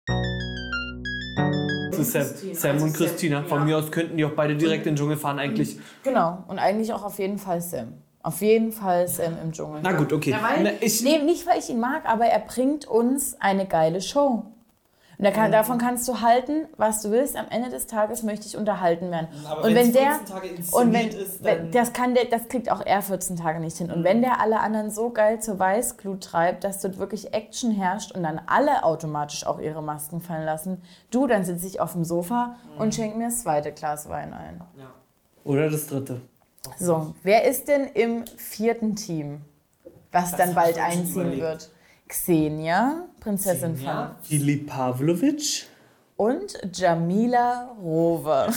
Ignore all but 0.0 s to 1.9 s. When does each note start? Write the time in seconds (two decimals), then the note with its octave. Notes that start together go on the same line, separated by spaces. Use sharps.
0.07 B1 B2 F#3 A#6
0.24 A6
0.40 G#6
0.57 G6
0.72 F6
1.05 G#6
1.21 A6
1.37 G2 D3 F#3 A#6
1.53 A6
1.69 G#6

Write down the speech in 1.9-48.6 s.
zu Sam. Sam Also und Sam, Christina. Von ja. mir aus könnten die auch beide direkt in den Dschungel fahren, eigentlich. Genau. Und eigentlich auch auf jeden Fall Sam. Auf jeden Fall Sam im Dschungel. Na gut, okay. Na, ich, Nee, nicht weil ich ihn mag, aber er bringt uns eine geile Show. Und da kann, davon kannst du halten, was du willst. Am Ende des Tages möchte ich unterhalten werden. Aber und wenn der 14 Tage inszeniert und wenn, ist, Mhm. das kann der, das kriegt auch er 14 Tage nicht hin. Und wenn der alle anderen so geil zur Weißglut treibt, dass dort wirklich Action herrscht und dann alle automatisch auch ihre Masken fallen lassen, du, dann sitze ich auf dem Sofa Mhm. und schenke mir das zweite Glas Wein ein. oder das dritte. So, wer ist denn im vierten Team, was dann bald einziehen überlegt. wird? Xenia, Prinzessin Ja. Filip Pavlovic. von und Jamila Rowe.